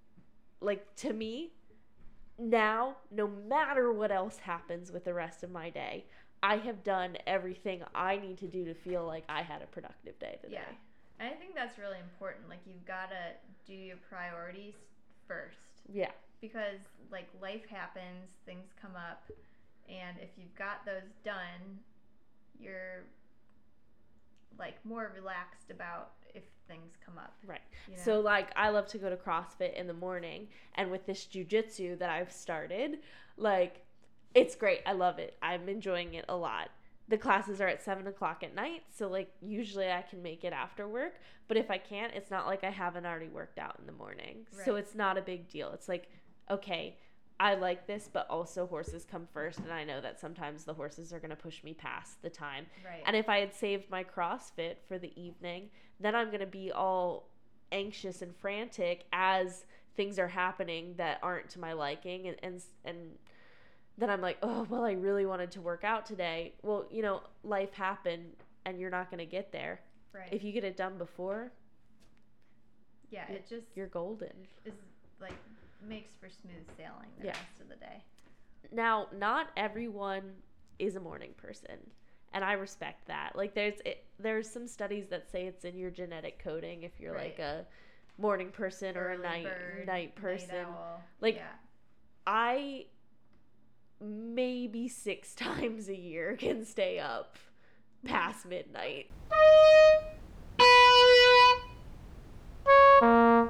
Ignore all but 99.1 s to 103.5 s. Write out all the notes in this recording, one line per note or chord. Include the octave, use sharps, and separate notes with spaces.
D#5
B4
C#5
A#3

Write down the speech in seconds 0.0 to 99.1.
like to me now no matter what else happens with the rest of my day i have done everything i need to do to feel like i had a productive day today Yeah. And I think that's really important. Like you've got to do your priorities first yeah because like life happens, things come up, and if you've got those done, you're like more relaxed about if things come up. Right. You know? So like I love to go to CrossFit in the morning and with this jujitsu that I've started, like it's great. I love it. I'm enjoying it a lot. The classes are at seven o'clock at night, so like usually I can make it after work. But if I can't, it's not like I haven't already worked out in the morning. So it's not a big deal. It's like, okay, I like this, but also horses come first, and I know that sometimes the horses are gonna push me past the time. Right. And if I had saved my CrossFit for the evening, then I'm going to be all anxious and frantic as things are happening that aren't to my liking and and and then I'm like, "Oh, well I really wanted to work out today." Well, you know, life happened and you're not going to get there. right. If you get it done before, yeah, it just you're golden. is like makes for smooth sailing the Yeah. rest of the day. Now, not everyone is a morning person, and I respect that. Like there's it, there's some studies that say it's in your genetic coding if you're like a morning person or a night bird, night person. owl. Like, yeah. I maybe 6 times a year can stay up past midnight.